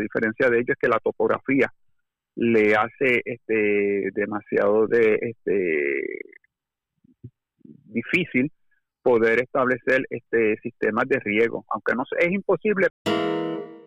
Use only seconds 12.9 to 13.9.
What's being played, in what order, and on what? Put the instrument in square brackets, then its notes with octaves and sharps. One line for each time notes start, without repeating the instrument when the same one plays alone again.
[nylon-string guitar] E3 G#3 A#3 A#4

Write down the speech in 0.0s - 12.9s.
diferencia de ello es que la topografía le hace este demasiado de este difícil poder establecer este sistemas de riego, aunque no es imposible,